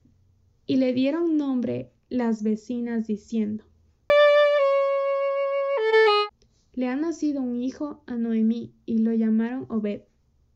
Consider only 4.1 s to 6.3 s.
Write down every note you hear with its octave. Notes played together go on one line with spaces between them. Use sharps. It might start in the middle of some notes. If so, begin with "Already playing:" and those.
Already playing: D5
C#5
A4
A4
G#4